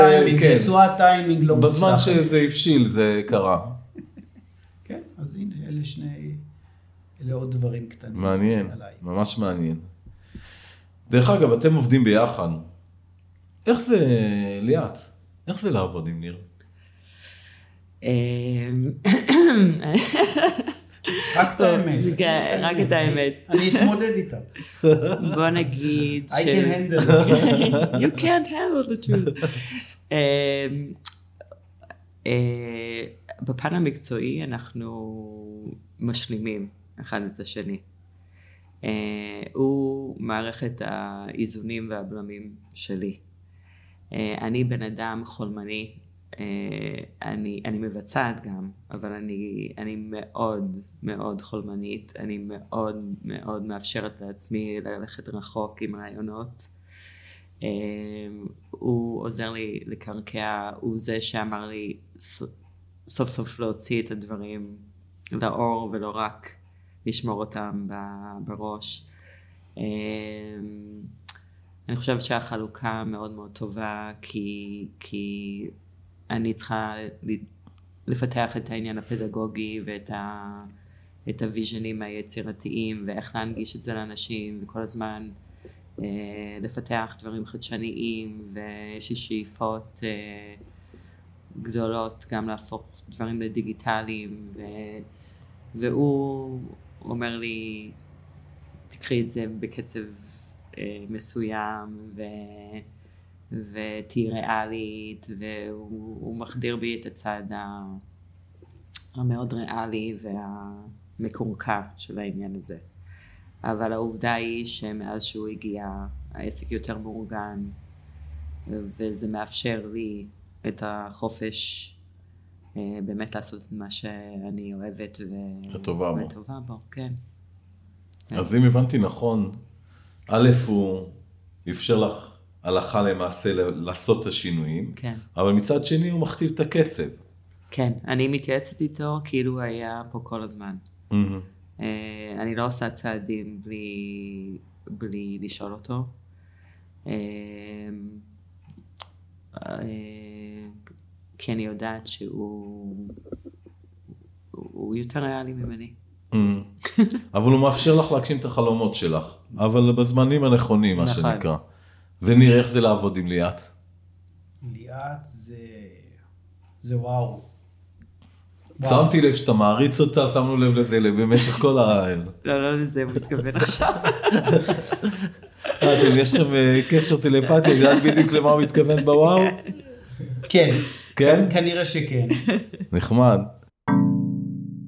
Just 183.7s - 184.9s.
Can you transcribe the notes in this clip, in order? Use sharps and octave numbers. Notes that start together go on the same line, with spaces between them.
A#2 C#3 E3 G3 B3 C#4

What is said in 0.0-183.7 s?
טיימינג, כן. רצועת טיימינג לא בזמן מוצלחת. שזה הבשיל זה קרה. כן, אז הנה, אלה שני, אלה עוד דברים קטנים. מעניין. ממש מעניין. דרך אגב, אתם עובדים ביחד. איך זה, ליאת? איך זה לעבוד עם ניר? אמ, רק את האמת. כן, רק את האמת. אני אתמודד איתה. בוא נגיד I can handle it. you can't handle the truth. אמ, אה, בפן המקצועי אנחנו משלימים אחד את השני. אה, הוא מערכת האיזונים והבלמים שלי. אה, אני בן אדם חולמני, אה, אני, אני מבצעת גם, אבל אני, אני מאוד מאוד חולמנית, אני מאוד מאוד מאפשרת לעצמי ללכת רחוק עם רעיונות. אה, הוא עוזר לי לקרקע, הוא זה שאמר לי סוף סוף להוציא את הדברים לאור ולא רק לשמור אותם בראש. אני חושבת שהחלוקה מאוד מאוד טובה כי, כי אני צריכה לפתח את העניין הפדגוגי ואת ה, את הוויז'נים היצירתיים ואיך להנגיש את זה לאנשים וכל הזמן אה, לפתח דברים חדשניים ויש לי שאיפות אה, גדולות גם להפוך דברים לדיגיטליים ו, והוא אומר לי תקחי את זה בקצב מסוים ו, ותהיי ריאלית והוא הוא מחדיר בי את הצד המאוד ריאלי והמקורקע של העניין הזה. אבל העובדה היא שמאז שהוא הגיע העסק יותר מאורגן וזה מאפשר לי את החופש אה, באמת לעשות את מה שאני אוהבת ו... וטובה בו. וטובה בו, כן. אז אם הבנתי נכון, א', הוא אפשר לך הלכה למעשה לעשות את השינויים, כן. אבל מצד שני הוא מכתיב את הקצב. כן, אני מתייעצת איתו כאילו היה פה כל הזמן. מהמם. אה, אני לא עושה צעדים בלי, בלי לשאול אותו. אה, אה, כי אני יודעת שהוא הוא יותר ריאלי ממני. אבל הוא מאפשר לך להגשים את החלומות שלך, אבל בזמנים הנכונים, מה נכון. שנקרא. ונראה איך זה לעבוד עם ליאת. ליאת זה... זה וואו. שמתי לב שאתה מעריץ אותה, שמנו לב לזה במשך כל הרעיון. לא, לא לזה הוא מתכוון עכשיו. אה, אתם, יש לכם אה, קשר טלפתי, אני יודעת בדיוק למה הוא מתכוון בוואו? כן. כן? כנראה שכן. נחמד.